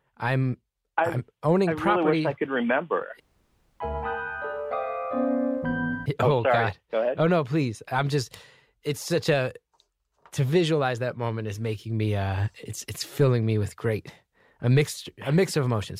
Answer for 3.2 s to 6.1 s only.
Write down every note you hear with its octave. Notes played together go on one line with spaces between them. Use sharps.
D2 A#4 E5 G#5 B5
G5 A5 B5 D#6 F#6 G6
A4 D5
C5 E5 F5 G5 D6 D#6
B3 C#4 C5 D5
G#1 E3 B3 B5 G6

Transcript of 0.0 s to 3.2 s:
I'm I, I'm owning I really property. wish I could remember.